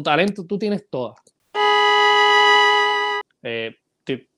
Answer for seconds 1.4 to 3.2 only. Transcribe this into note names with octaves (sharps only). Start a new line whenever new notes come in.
G#4 B5